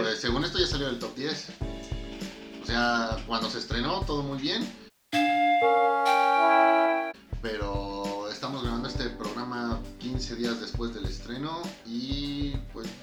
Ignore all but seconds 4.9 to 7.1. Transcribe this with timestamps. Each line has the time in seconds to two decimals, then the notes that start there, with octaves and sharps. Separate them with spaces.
5.13 D4 F5 G#6 E7
5.62 C#4 A#4
6.06 G5
6.39 E4